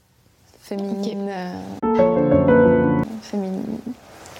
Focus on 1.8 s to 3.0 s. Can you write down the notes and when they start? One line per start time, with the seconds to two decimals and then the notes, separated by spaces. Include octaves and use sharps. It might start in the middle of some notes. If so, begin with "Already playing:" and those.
1.82 A#3 A4
1.99 F3 C#5
2.16 D3 C5
2.31 F#2 C#5
2.48 A#3 B4
2.65 F3
2.82 D3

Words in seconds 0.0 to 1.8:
féminine, euh,